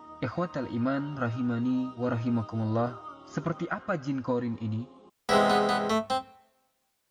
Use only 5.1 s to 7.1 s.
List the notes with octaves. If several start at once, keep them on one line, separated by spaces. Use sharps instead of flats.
E2 C3 G#3 E4
B3
B3
A3
C4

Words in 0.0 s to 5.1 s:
Ikhwatal iman rahimani wa rahimakumullah. Seperti apa jin korin ini?